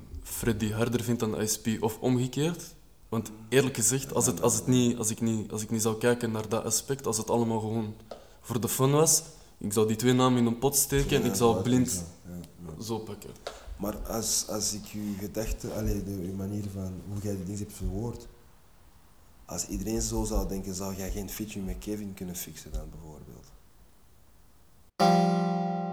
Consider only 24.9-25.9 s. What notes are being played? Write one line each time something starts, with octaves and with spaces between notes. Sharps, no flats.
F3 G3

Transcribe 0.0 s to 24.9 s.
Freddy harder vind dan ISP of omgekeerd. Want eerlijk gezegd, als, het, als, het niet, als, ik niet, als ik niet zou kijken naar dat aspect, als het allemaal gewoon voor de fun was, ik zou die twee namen in een pot steken en ik zou blind Ja, ja. zo pakken. Maar als, als ik je gedachte, allee, de je manier van hoe jij die dingen hebt verwoord, als iedereen zo zou denken, zou jij geen featuring met Kevin kunnen fixen dan bijvoorbeeld?